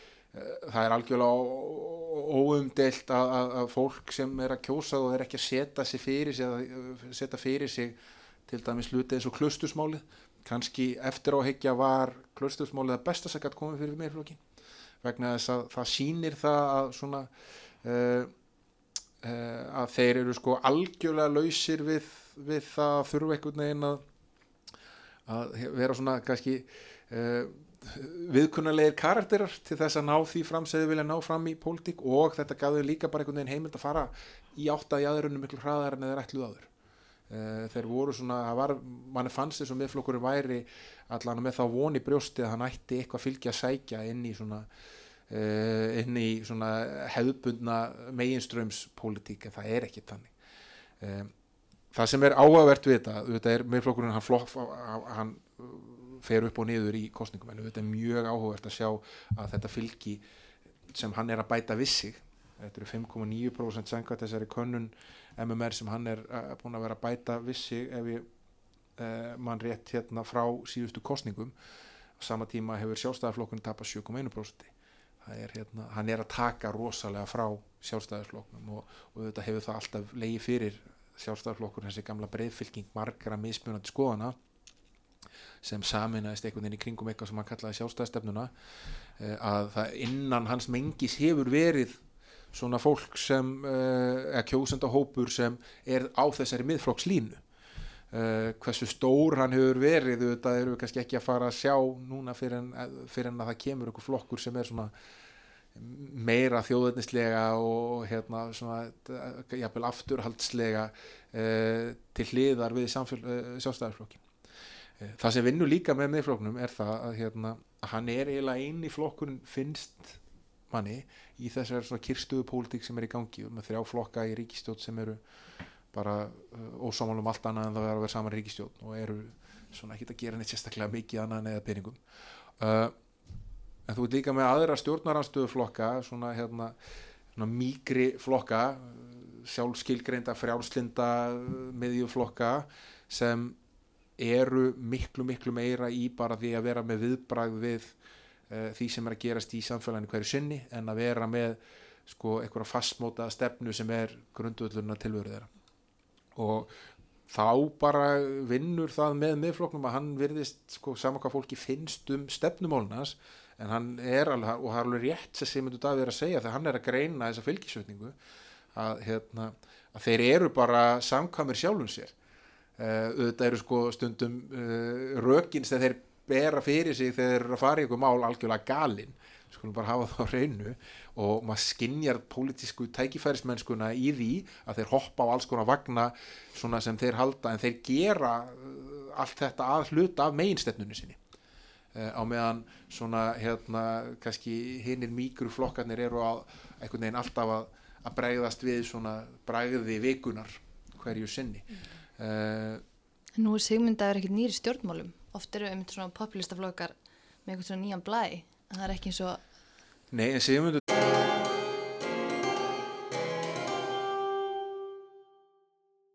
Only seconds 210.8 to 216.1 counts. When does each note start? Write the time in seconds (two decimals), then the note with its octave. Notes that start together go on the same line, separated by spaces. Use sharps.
210.88 C3 F3 G#3 C#4 G4
211.01 G#4
211.14 G4
211.45 G#4
212.00 F3 A#3 C#4
212.30 F4
212.43 G4
212.56 G#4
213.12 E3 G#3 C#4
213.43 E4
213.56 F4
213.67 G4